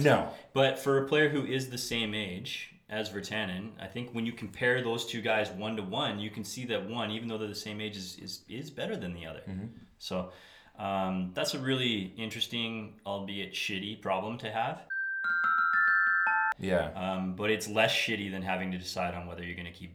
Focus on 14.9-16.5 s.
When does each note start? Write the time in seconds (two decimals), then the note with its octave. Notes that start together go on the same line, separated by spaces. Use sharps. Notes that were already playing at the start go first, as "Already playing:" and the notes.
Already playing: G6
15.24 F6
15.30 G6
15.44 E6
15.58 F6
15.73 F6 A6
15.88 G6
16.07 G6
16.27 A5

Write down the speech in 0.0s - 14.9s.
No. But for a player who is the same age as Virtanen, I think when you compare those two guys one to one, you can see that one, even though they're the same age, is is, is better than the other. Mm-hmm. So um, that's a really interesting, albeit shitty, problem to have.